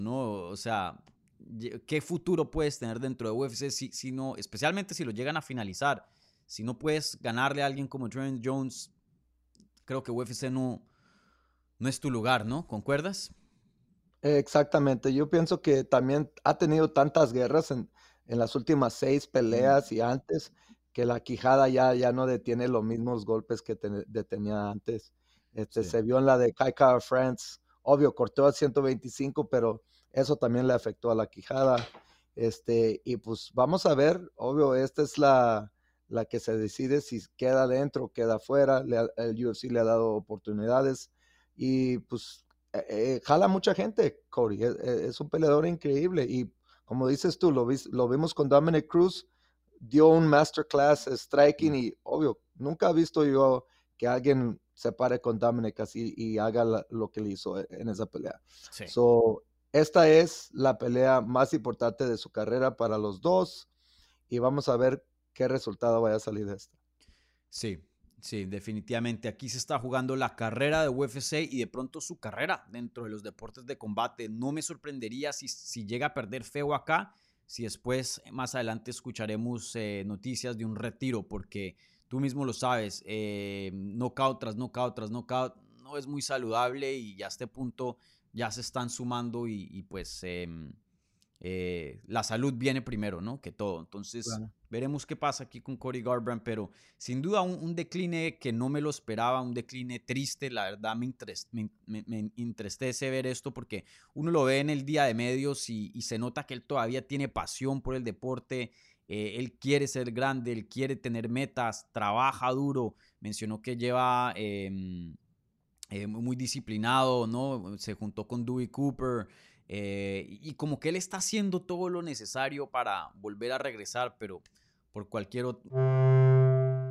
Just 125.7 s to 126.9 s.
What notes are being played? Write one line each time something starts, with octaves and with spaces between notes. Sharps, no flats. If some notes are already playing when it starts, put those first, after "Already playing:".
C3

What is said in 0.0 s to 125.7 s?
no? O sea, ¿qué futuro puedes tener dentro de UFC si, si no, especialmente si lo llegan a finalizar? Si no puedes ganarle a alguien como Trevin Jones, creo que UFC no, no es tu lugar, ¿no? ¿Concuerdas? Exactamente, yo pienso que también ha tenido tantas guerras en, las últimas seis peleas y antes que la quijada ya, ya no detiene los mismos golpes que detenía antes. Este, Se vio en la de Kai Car France, obvio, cortó a 125, pero eso también le afectó a la quijada. Este, y pues vamos a ver, obvio, esta es la, la que se decide si queda dentro queda afuera. el UFC le ha dado oportunidades y pues eh, eh, jala mucha gente, Cody. Es, un peleador increíble. Y como dices tú, lo, lo vimos con Dominic Cruz, dio un masterclass striking y obvio, nunca he visto yo que alguien se pare con Dominic así y haga lo que le hizo en esa pelea. So, esta es la pelea más importante de su carrera para los dos y vamos a ver qué resultado vaya a salir de esta. Sí, sí, definitivamente. Aquí se está jugando la carrera de UFC y de pronto su carrera dentro de los deportes de combate. No me sorprendería si, si llega a perder feo acá, si después más adelante escucharemos eh, noticias de un retiro, porque tú mismo lo sabes, eh, knockout tras knockout tras knockout no es muy saludable y ya a este punto ya se están sumando y, pues em, eh, la salud viene primero, ¿no? Que todo. Entonces veremos qué pasa aquí con Cody Garbrandt, pero sin duda un, decline que no me lo esperaba, un decline triste, la verdad me, me, entristece ver esto porque uno lo ve en el día de medios y, se nota que él todavía tiene pasión por el deporte. Eh, él quiere ser grande, él quiere tener metas, trabaja duro. Mencionó que lleva em, eh, muy disciplinado, ¿no? Se juntó con Dewey Cooper. Eh, y como que él está haciendo todo lo necesario para volver a regresar, pero por cualquier